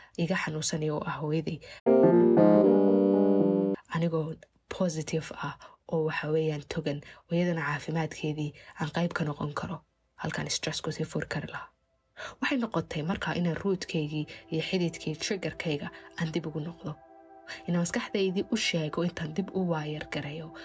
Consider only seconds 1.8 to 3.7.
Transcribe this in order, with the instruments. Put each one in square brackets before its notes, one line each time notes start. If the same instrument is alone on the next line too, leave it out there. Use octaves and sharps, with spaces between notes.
[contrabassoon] C3 [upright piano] A#3
[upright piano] F3
[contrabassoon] A#2
[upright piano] G3
[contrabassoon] G#2 [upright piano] F3
[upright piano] G3
[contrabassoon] G2 [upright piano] A#3
[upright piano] G#3
A#3
G#3
F3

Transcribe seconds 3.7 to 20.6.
anigoo positive ah oo waxa weeyaan togan iyadana caafimaadkeedii aan qayb ka noqon karo. Halkaan stressku sii furi kari lahaa. Waxay noqotay markaa inaan ruudkaygii iyo xididkii triggerkayga aan dib ugu noqdo inaan maskaxdaydii u sheego intaan dib u waayar gareeyo